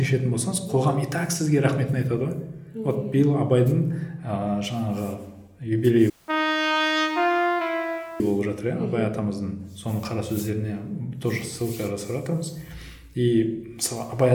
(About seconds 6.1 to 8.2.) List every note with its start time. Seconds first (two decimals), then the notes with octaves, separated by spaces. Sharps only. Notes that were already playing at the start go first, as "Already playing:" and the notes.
6.30 D#4
7.17 F4
7.60 E4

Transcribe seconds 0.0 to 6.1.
шешетін болсаңыз қоғам и так сізге рахметін айтады ғой. Вот биыл абайдың ә, жаңағы юбилей